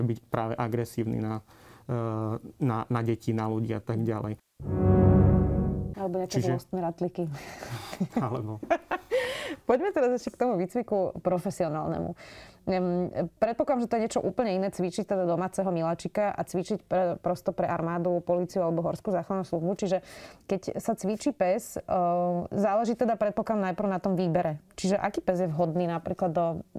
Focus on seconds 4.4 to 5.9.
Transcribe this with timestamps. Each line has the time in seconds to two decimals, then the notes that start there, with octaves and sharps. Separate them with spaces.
4.65 F#1 C#2 G2 D#3 F#3